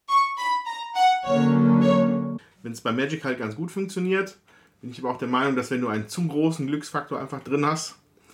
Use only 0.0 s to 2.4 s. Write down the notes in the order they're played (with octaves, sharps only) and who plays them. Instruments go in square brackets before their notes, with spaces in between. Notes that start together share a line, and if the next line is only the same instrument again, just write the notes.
[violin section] C#6
B5
A#5
F#5
[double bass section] D3 F#3 A#3 C#4 [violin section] C#5
[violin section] C#5